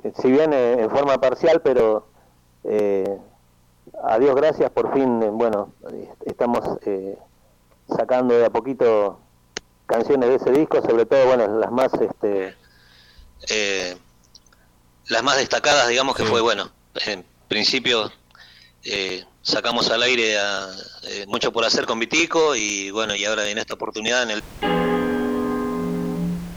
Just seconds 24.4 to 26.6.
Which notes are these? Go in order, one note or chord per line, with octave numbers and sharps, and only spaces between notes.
F3 B3 D4 G#4